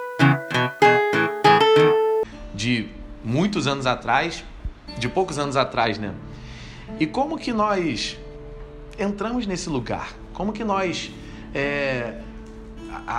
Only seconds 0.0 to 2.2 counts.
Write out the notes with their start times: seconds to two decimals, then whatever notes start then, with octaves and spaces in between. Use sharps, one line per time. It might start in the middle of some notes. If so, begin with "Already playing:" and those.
Already playing: B4
0.19 E2 C#3 E3
0.50 E2 B2
0.82 E2 B2 G#4
1.13 A2 E3
1.44 A2 E3 G#4
1.60 A4
1.76 E2 D#3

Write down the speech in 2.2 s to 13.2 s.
de muitos anos atrás, de poucos anos atrás, né? E como que nós entramos nesse lugar? Como que nós. É, a,